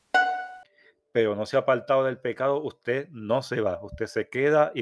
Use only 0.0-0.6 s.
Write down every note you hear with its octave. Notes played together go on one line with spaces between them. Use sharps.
F#5